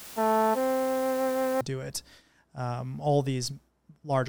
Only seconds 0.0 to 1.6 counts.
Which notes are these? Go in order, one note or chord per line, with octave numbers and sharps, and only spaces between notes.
A3
C4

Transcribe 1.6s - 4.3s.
do it. Um, all these large